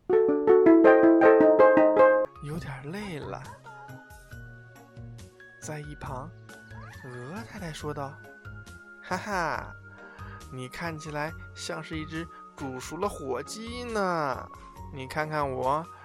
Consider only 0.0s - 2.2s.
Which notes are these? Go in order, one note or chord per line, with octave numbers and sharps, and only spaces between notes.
F#4 A4
D4
F#4 A4
E4
A4 C5 D#5 G5
E4
A4 C5 D#5 G5
D#4
G#4 C5
D#4
G#4 C5